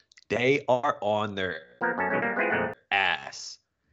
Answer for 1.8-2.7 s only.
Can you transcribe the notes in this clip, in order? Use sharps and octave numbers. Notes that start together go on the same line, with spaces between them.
F3 A#3 B3 A#4
F#2 C#4 A4 A5
B2 D#3 F#3 G#3 A3 C#4
G3 A#3
G#3 B3 C4 E4 F4 G#4
F2 A#2 G#3 A3 C4 F#5